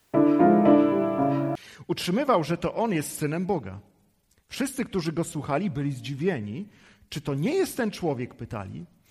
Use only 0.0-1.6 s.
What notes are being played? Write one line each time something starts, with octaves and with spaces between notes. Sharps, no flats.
D3 D4 E4
F3 G#3 D#4 F4
D3 D4 E4
G3
C#3